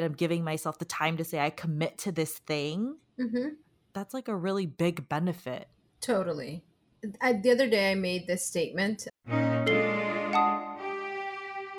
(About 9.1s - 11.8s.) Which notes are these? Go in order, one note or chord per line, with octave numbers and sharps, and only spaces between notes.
A#2 C#4 D#4
G#3 D4 F4 A4 C7 G7
F#5 A5 D#6
G4